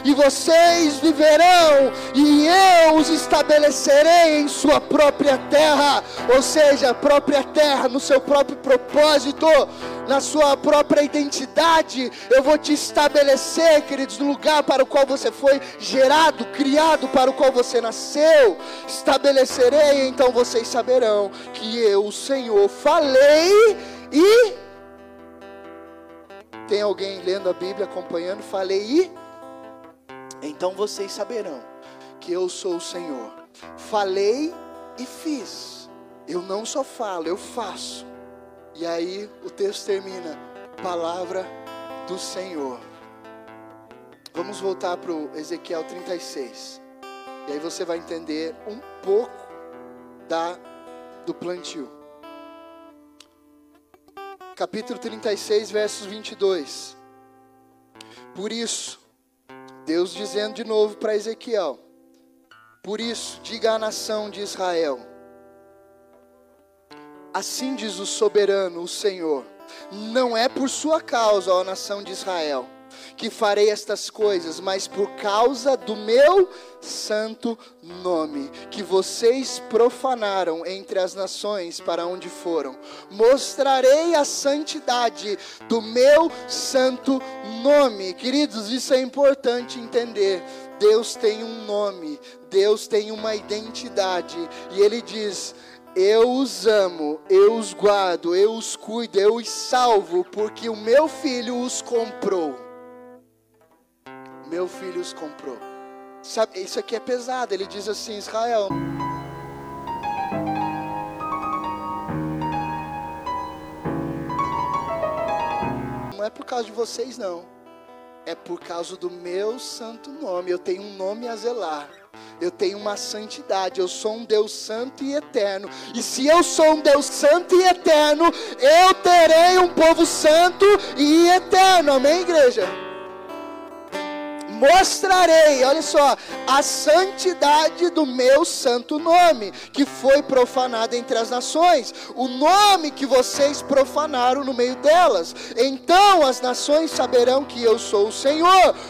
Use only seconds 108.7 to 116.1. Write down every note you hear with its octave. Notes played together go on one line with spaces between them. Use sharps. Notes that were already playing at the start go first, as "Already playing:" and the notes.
Already playing: C#2 C#3 E3 B5
B5
A#5
G#5
G5
G#2 D#3 E5
G5
G#5
A#5
D#6
C#6
D#6
C#6
A#5
D#2 D#3
A#5
G#5
B5
D#2 C#3 E3
B5
C#6
B5
A#5
B5
C#6
E5
D#5
E5
G#5
A#5
G#5
C#2 B2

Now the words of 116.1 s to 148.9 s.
não é por causa de vocês, não. É por causa do meu santo nome. Eu tenho um nome a zelar. Eu tenho uma santidade. Eu sou um Deus santo e eterno. E se eu sou um Deus santo e eterno, eu terei um povo santo e eterno. Amém, igreja? Mostrarei, olha só, a santidade do meu santo nome, que foi profanado entre as nações, o nome que vocês profanaram no meio delas. Então as nações saberão que eu sou o Senhor,